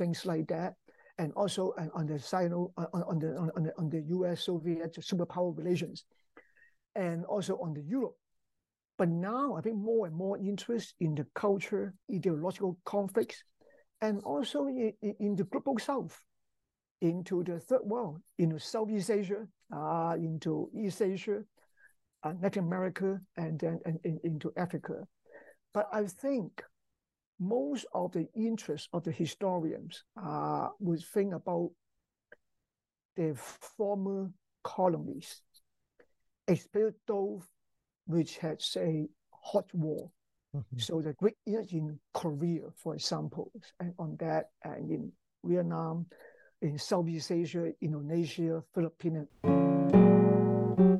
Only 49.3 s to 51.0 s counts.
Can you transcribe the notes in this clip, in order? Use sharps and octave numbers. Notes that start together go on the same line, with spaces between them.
D3 F3 C#4
A#2 F#3 G#3 G#4 D5
F#3 G4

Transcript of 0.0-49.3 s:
things like that, and also on the Sino, on, on the on the on the U.S. Soviet superpower relations, and also on the Europe. But now I think more and more interest in the culture, ideological conflicts, and also in, in the global south, into the third world, into Southeast Asia, uh, into East Asia, uh, Latin America, and then and, and into Africa. But I think most of the interest of the historians uh, would think about the former colonies, especially those which had, say, hot war Mm-hmm. So the Great years in Korea, for example, and on that, and in Vietnam, in Southeast Asia, Indonesia, Philippines, and